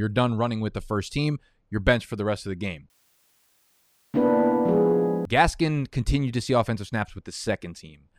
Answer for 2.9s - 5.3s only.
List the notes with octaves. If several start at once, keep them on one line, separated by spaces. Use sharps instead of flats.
A#3 B3 D4 E4 B4
F3 G#3 G#4